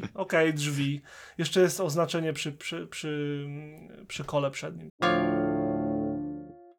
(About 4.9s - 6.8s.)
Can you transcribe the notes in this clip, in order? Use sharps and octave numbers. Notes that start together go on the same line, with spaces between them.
D2 A2 F3 D4 F4 C#5 D6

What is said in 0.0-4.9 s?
okej, okay, drzwi. Jeszcze jest oznaczenie przy, przy, przy, przy kole przednim